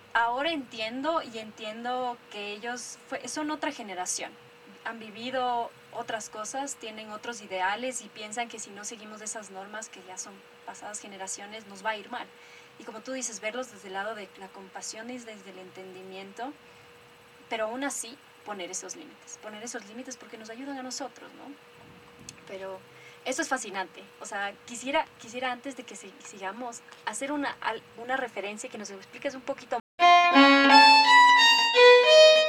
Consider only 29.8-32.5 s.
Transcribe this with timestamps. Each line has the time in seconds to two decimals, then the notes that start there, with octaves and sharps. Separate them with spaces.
30.00 F4
30.33 C#4
30.71 A5
31.06 B5
31.38 A#5
31.74 B4
32.05 D#5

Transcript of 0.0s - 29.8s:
ahora entiendo y entiendo que ellos son otra generación, han vivido otras cosas, tienen otros ideales y piensan que si no seguimos esas normas que ya son pasadas generaciones, nos va a ir mal. Y como tú dices, verlos desde el lado de la compasión y desde el entendimiento, pero aún así poner esos límites, poner esos límites porque nos ayudan a nosotros, ¿no? Pero eso es fascinante. O sea, quisiera, quisiera antes de que sigamos hacer una, una referencia que nos expliques un poquito